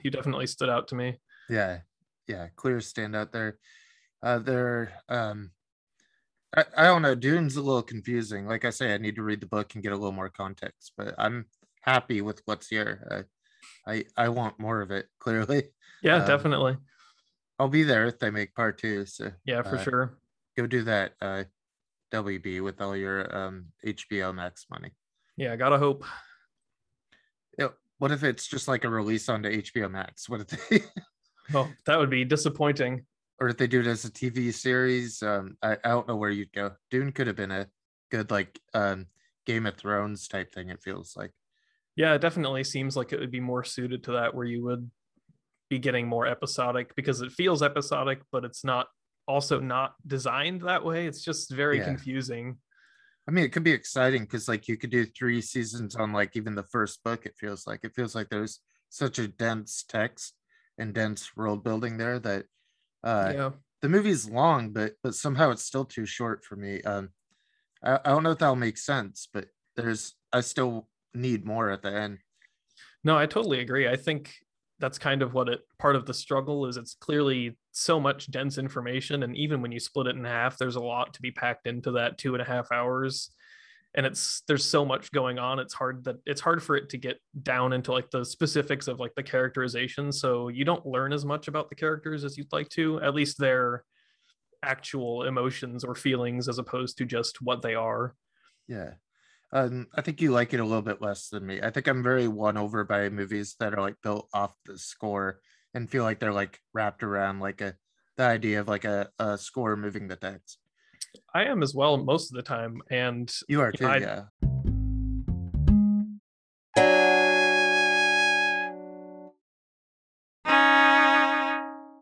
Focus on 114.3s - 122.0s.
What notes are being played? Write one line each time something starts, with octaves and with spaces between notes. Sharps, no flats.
C2
G#1 C4
F2
D2
G#3
F#3 D4 G#5
C#4 D#4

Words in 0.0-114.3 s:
He definitely stood out to me. yeah, yeah, clear standout there. Uh, there, um, I, I don't know. Dune's a little confusing. Like I say, I need to read the book and get a little more context. But I'm happy with what's here. Uh, I I want more of it. Clearly, Yeah, Um, definitely. I'll be there if they make part two. So Yeah, for uh, sure. go do that. Uh, WB with all your um HBO Max money. Yeah, I gotta hope. What if it's just like a release onto HBO Max? What if they Oh, that would be disappointing. or if they do it as a TV series? Um, I, I don't know where you'd go. Dune could have been a good like um Game of Thrones type thing. It feels like. Yeah, it definitely seems like it would be more suited to that where you would be getting more episodic because it feels episodic, but it's not also not designed that way. It's just very Yeah. confusing. I mean, it could be exciting because like you could do three seasons on like even the first book. It feels like it feels like there's such a dense text and dense world building there that uh, yeah. the movie's long, but but somehow it's still too short for me. Um, I, I don't know if that'll make sense, but there's I still need more at the end. No, I totally agree. I think that's kind of what it part of the struggle is it's clearly so much dense information. And even when you split it in half, there's a lot to be packed into that two and a half hours. And it's there's so much going on. It's hard that it's hard for it to get down into like the specifics of like the characterization. So you don't learn as much about the characters as you'd like to, at least their actual emotions or feelings as opposed to just what they are. Yeah. Um, I think you like it a little bit less than me. I think I'm very won over by movies that are like built off the score and feel like they're like wrapped around like a the idea of like a, a score moving the text. I am as well most of the time. And You are You too, know, yeah.